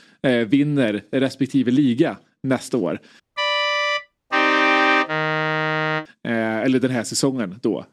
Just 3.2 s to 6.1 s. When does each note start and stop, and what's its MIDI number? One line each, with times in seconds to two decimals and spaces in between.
3.37 3.96 74
3.37 3.96 83
4.32 5.02 60
4.32 5.02 63
4.32 5.02 67
4.32 5.02 74
5.08 5.98 51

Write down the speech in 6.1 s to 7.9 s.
Eh, eller den här säsongen då.